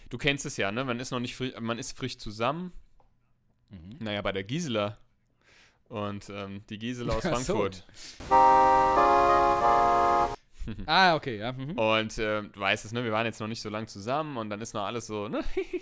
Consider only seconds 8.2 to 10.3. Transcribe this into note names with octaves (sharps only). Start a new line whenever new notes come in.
C4 D#4 G4
C#4 F4 G#4 D5
D#5
A#3 C#4 F4 G#4 D5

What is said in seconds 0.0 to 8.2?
du kennst es ja, ne? Man ist noch nicht frisch, man ist frisch zusammen. Mhm. Naja, bei der Gisela. Und ähm, die Gisela aus Ach so.